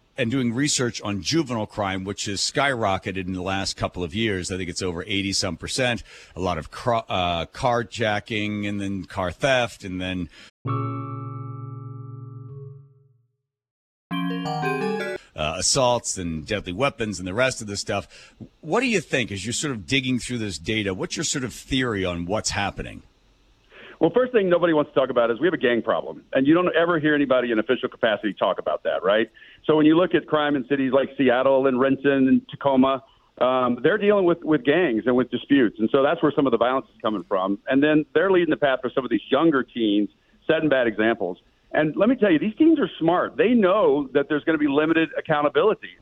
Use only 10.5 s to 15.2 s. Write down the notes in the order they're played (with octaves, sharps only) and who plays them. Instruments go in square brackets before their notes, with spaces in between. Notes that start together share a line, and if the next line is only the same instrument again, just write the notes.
[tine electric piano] A#2 C#3 G#4 C#6 D6 E6
[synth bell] F3 C#4 D7 G7
A#4
D#3 F#5 G5 D6 F#7
C4 G4 G#4 D#7
G3 A4 G#5 G#6
F#4 D5 F6 B6